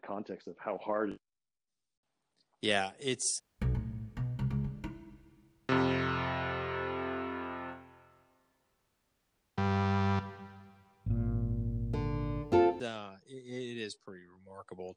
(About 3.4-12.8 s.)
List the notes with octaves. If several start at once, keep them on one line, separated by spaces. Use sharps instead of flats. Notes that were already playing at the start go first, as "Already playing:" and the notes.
B1
A2
B2
C2
C#2
D3
E4
F2 C3
G2
G#1 A#2
D3
C4 F4 A4